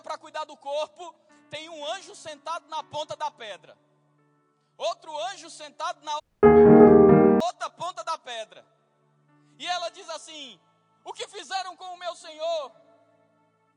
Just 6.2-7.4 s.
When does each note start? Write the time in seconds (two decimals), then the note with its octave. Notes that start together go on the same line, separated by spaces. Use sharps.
6.43 D#2 G#4
6.65 D#3 G3 A#3
6.80 G#4
6.87 D#2 G4
7.09 D#3 G3 A#3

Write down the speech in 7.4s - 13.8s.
outra ponta da pedra. E ela diz assim: O que fizeram com o meu senhor?